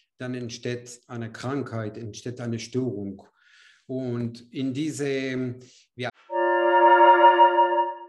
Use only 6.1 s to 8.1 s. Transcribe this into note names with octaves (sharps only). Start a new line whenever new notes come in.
F4 C#5 D5 A#5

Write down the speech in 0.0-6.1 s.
dann entsteht eine Krankheit, entsteht eine Störung. Und in diese, wir